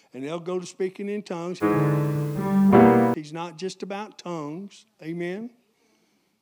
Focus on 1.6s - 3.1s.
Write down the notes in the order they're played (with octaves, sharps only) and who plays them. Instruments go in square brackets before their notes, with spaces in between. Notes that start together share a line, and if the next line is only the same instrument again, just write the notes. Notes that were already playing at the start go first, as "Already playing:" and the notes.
Already playing: [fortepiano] G#2 E3 G#3
[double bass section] D3
G3
[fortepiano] B2 G3 B3 E4 [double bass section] A#3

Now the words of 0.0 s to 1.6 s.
and they'll go to speaking in tongues.